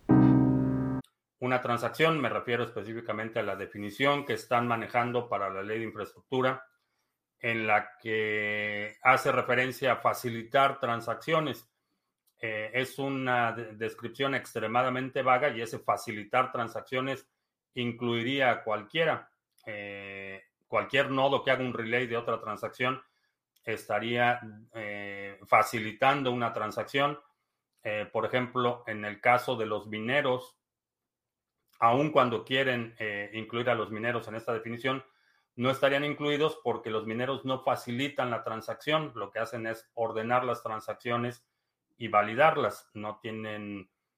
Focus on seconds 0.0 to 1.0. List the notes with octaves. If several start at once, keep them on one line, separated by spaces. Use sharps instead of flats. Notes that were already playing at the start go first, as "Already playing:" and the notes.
D2 C3 G3 D#4